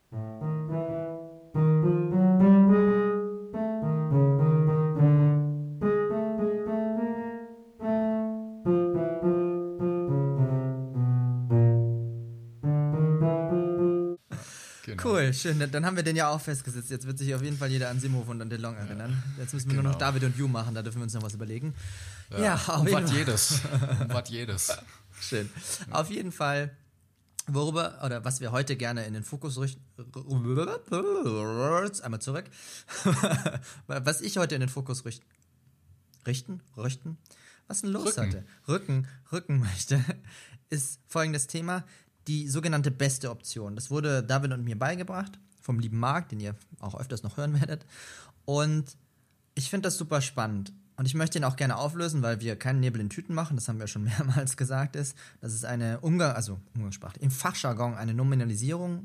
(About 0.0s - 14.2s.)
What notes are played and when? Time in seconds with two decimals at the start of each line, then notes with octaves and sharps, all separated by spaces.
0.13 A2
0.41 D#3
0.69 E3
1.55 D#3
1.83 F3
2.12 F#3
2.40 G3
2.68 G#3
3.54 A3
3.83 D#3
4.11 C#3
4.39 D#3
4.68 D#3
4.96 D3
5.82 G#3
6.10 A3
6.39 G#3
6.67 A3
6.96 A#3
7.81 A3
8.66 F3
8.95 E3
9.23 F3
9.80 F3
10.08 C#3
10.37 C3
10.94 B2
11.50 A#2
12.64 D3
12.93 D#3
13.22 E3
13.49 F3
13.78 F3